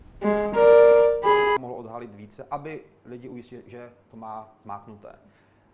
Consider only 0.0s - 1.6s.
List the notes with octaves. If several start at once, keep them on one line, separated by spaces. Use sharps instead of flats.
G#3
A#4 D5
G#4 B5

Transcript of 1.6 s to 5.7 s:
mohlo odhalit více, aby lidi ujistili, že to má zmáknuté.